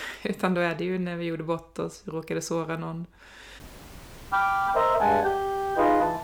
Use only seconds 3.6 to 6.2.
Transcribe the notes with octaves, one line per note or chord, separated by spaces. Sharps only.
G5 B5 D6 F6
A#4 C5 D#5 E5 A#5
G2 G#3 F#5 G#5 A5
G4 G6
D#4 F4 G#4 B4 D#5
E3 A5